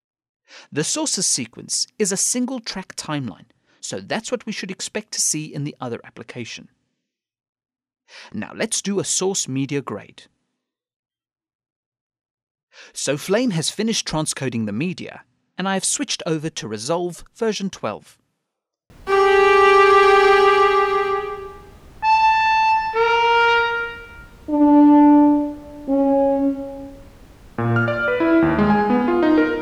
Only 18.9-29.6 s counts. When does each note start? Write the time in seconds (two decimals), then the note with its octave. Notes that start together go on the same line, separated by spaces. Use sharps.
19.09 G4 G#4
22.03 A5
22.95 A#4
24.50 D4
25.89 C#4
27.58 A#2
27.76 F6
27.88 D5
28.08 B4
28.20 E4
28.42 D#2
28.58 G#3
28.70 G#5
28.90 B3
29.08 F4
29.23 D#4
29.38 A#4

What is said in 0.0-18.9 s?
The source's sequence is a single track timeline, so that's what we should expect to see in the other application. Now let's do a source media grade. So Flame has finished transcoding the media, and I have switched over to Resolve version 12.